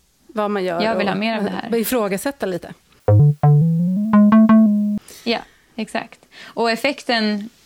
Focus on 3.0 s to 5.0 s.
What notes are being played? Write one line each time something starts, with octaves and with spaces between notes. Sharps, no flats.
G#2
D3
D3
E3
F3
F#3
G#3
A3
G#3
A3
A3
G#3